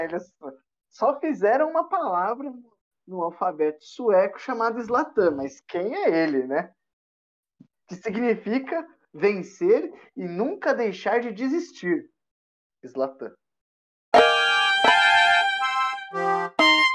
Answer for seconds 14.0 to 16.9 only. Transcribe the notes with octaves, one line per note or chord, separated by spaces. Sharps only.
A#4 D#5 F5 G5 G#5 D6 F6
E5 F5 G#5 A5 B5
C6 E6
F3 G4
D#4 A#5 C6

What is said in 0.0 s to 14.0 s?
Eles só fizeram uma palavra no alfabeto sueco chamada Slatan, mas quem é ele, né? Que significa vencer e nunca deixar de desistir. Slatan.